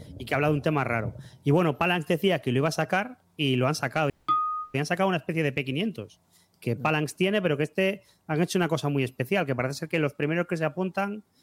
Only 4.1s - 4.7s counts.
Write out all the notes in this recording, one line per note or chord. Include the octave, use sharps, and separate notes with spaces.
D#6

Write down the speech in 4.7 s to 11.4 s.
Y han sacado una especie de P500 que Palanx tiene, pero que este han hecho una cosa muy especial, que parece ser que los primeros que se apuntan